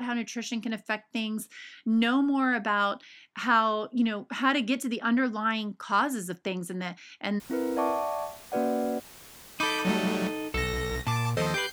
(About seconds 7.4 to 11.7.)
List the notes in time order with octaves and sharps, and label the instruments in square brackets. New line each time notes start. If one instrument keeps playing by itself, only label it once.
[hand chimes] C4 E4 A#4 B4
D5 E5 F#5 A5 C#6 D6
A#3 C#4 F#4 B4 D5 F#5
[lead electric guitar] D#4 A4 [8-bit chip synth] B5 D6 G6
[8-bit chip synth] F#3 G3 A3
[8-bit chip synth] B1 A#6 [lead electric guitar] A4
[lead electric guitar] A#2 [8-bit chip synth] A5 D6
[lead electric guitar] D#2 F3 [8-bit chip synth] A4 C5 D#5
[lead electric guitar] G4 B4 [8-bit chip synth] G6 C7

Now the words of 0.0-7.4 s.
how nutrition can affect things know more about how you know how to get to the underlying causes of things and the and